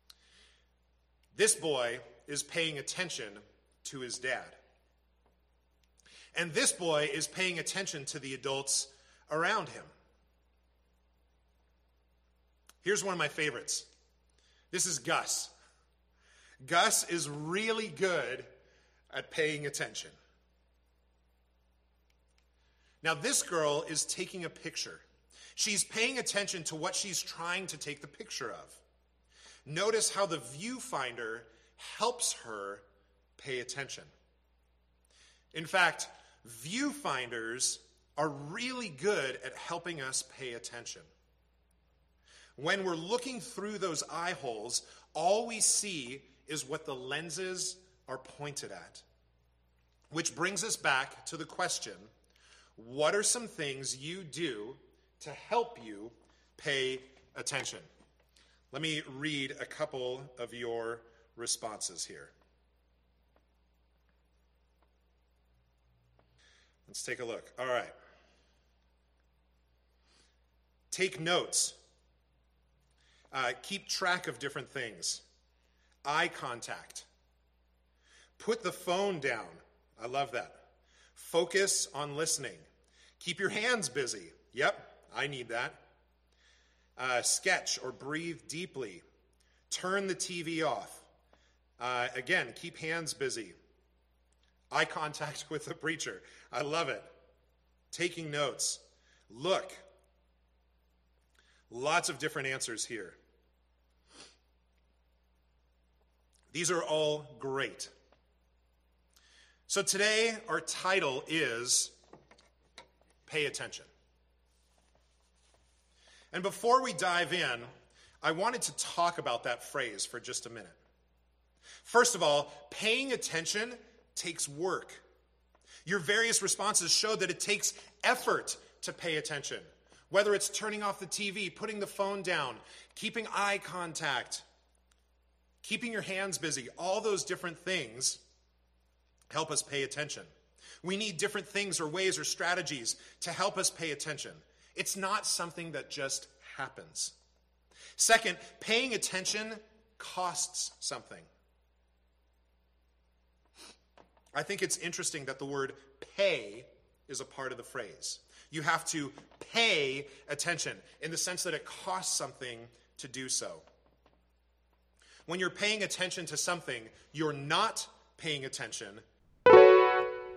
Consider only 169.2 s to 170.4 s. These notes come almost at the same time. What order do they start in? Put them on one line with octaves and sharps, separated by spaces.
B4 A4 F#4 C#5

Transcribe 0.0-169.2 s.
This boy is paying attention to his dad. And this boy is paying attention to the adults around him. Here's one of my favorites. This is Gus. Gus is really good at paying attention. Now, this girl is taking a picture. She's paying attention to what she's trying to take the picture of. Notice how the viewfinder helps her pay attention. In fact, viewfinders are really good at helping us pay attention. When we're looking through those eye holes, all we see is what the lenses are pointed at. Which brings us back to the question what are some things you do to help you pay attention? Let me read a couple of your responses here. Let's take a look. All right. Take notes. Uh, keep track of different things. Eye contact. Put the phone down. I love that. Focus on listening. Keep your hands busy. Yep, I need that. Uh, sketch or breathe deeply. Turn the TV off. Uh, again, keep hands busy. Eye contact with the preacher. I love it. Taking notes. Look. Lots of different answers here. These are all great. So today, our title is pay attention. And before we dive in, I wanted to talk about that phrase for just a minute. First of all, paying attention takes work. Your various responses show that it takes effort to pay attention. Whether it's turning off the TV, putting the phone down, keeping eye contact, keeping your hands busy, all those different things help us pay attention. We need different things or ways or strategies to help us pay attention. It's not something that just happens. Second, paying attention costs something. I think it's interesting that the word pay is a part of the phrase. You have to pay attention in the sense that it costs something to do so. When you're paying attention to something, you're not paying attention